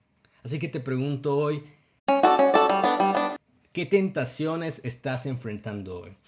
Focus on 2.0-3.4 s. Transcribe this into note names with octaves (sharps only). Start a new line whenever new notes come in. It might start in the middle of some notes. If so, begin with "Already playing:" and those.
C#4
F#4 A4 D5
C#4
F#4 A4 D5
G3
B3 D4
G3
B3 D4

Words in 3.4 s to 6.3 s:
¿qué tentaciones estás enfrentando hoy?